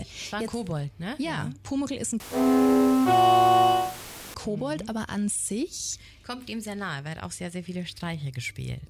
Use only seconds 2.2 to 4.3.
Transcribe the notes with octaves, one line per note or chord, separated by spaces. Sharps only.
E2 C4
A#2 F#4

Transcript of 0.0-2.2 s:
Es war Jetzt- Kobold, ne? Ja, Pumuckl ist ein Mhm.